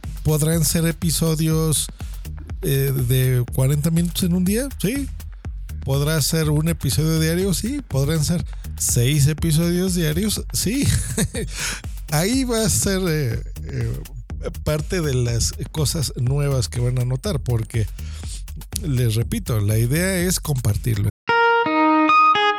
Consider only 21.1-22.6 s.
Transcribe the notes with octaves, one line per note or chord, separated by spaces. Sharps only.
A#4
D#4
D#6
G#4